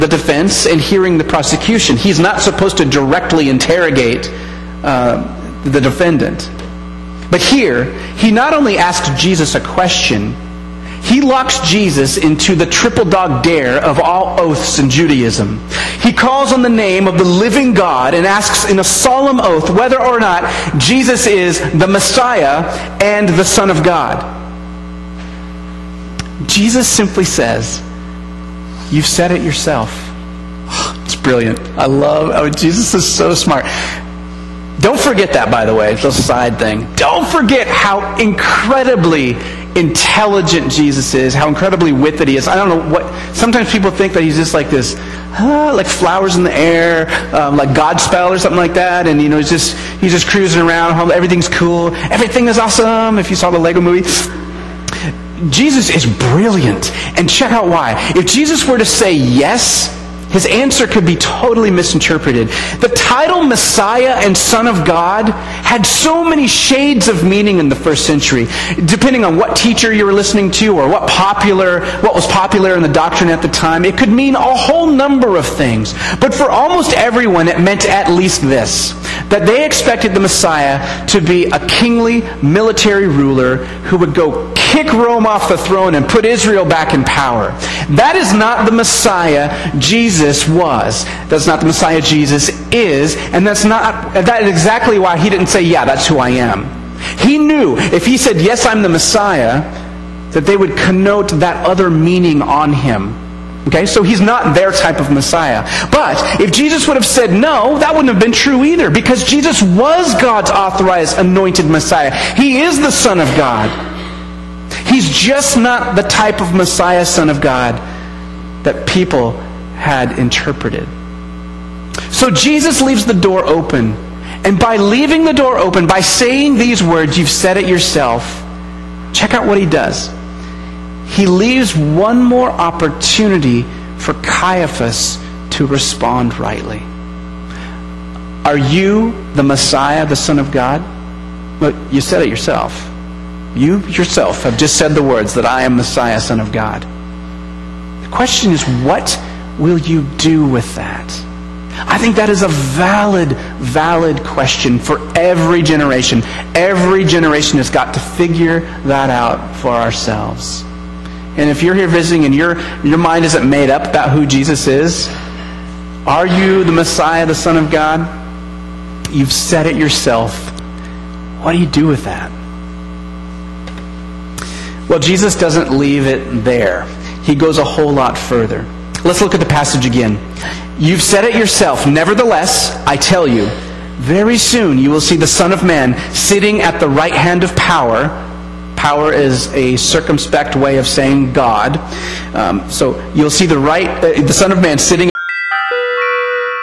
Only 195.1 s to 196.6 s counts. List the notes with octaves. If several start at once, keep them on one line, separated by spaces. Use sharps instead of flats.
F6 G6
B6 E7
G5 D#6 E6 A6
B4
C#6 A#6 D7